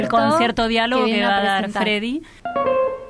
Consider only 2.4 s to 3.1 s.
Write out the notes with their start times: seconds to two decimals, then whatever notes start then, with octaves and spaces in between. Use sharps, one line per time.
2.45 F5
2.56 C#5
2.66 C5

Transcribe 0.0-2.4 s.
El concierto diálogo que, va a, dar Freddy